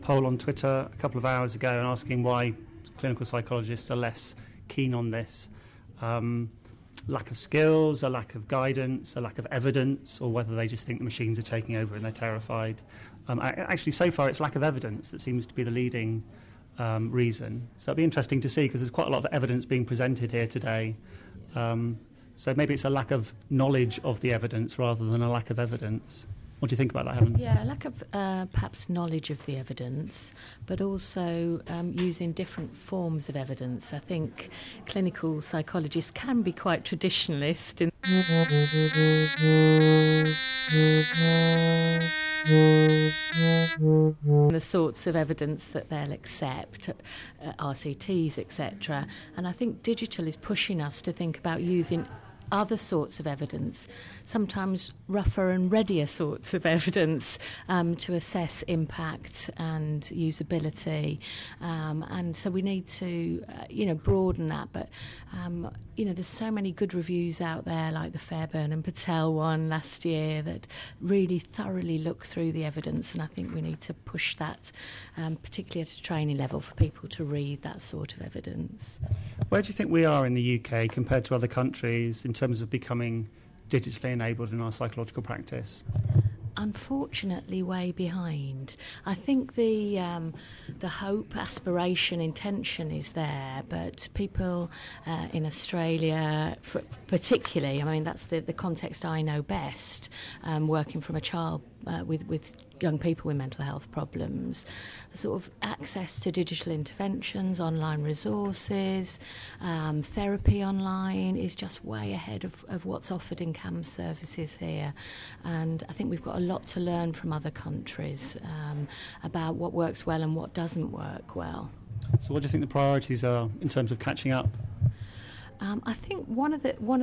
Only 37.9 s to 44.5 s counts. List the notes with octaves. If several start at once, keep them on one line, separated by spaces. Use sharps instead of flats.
F#3 C4
E3
D3 C4
D#3
D#3 C#4
D#3 D4
C#4
C4
D#3 B3
E3 C4
D#4
D#4
D#3 D#4
D#4
E3 E4
D#3
D3